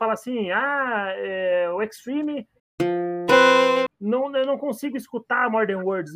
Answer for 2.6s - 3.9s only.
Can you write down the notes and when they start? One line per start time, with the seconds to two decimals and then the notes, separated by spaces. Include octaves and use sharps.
2.80 F3
3.29 C4 B4